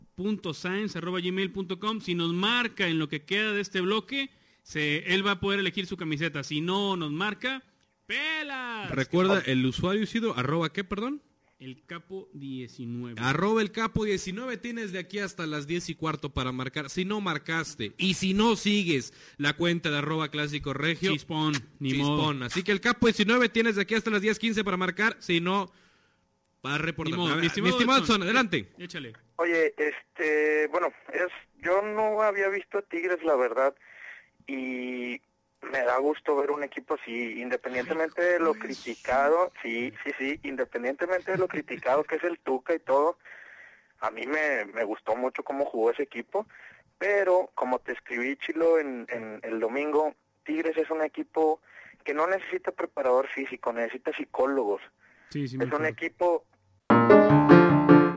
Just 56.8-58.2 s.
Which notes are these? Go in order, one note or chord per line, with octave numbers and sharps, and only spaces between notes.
A#2
G#3 D4
D2
D3 F3
D2
D3 F3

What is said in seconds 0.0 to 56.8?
Gmail.com. Si nos marca en lo que queda de este bloque, se, él va a poder elegir su camiseta. Si no nos marca, Pelas. Recuerda el usuario Isidro, arroba qué, perdón. El capo 19. Arroba el capo 19 tienes de aquí hasta las 10 y cuarto para marcar. Si no marcaste y si no sigues la cuenta de arroba clásico regio. Chispón, ni chispón. modo. Así que el capo 19 tienes de aquí hasta las 10, 15 para marcar. Si no, para reportar. Ni modo. A Mi estimado mi estimado Edson, Edson, adelante. Échale. Oye, este, bueno, es, yo no había visto a Tigres, la verdad, y me da gusto ver un equipo así, independientemente de lo criticado, sí, sí, sí, independientemente de lo criticado que es el Tuca y todo, a mí me, me gustó mucho cómo jugó ese equipo, pero como te escribí, Chilo, en, en el domingo, Tigres es un equipo que no necesita preparador físico, necesita psicólogos. Sí, sí, me Es un equipo,